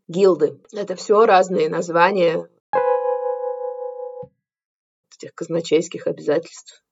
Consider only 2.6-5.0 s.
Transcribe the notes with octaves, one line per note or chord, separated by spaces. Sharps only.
B4 C5 G#5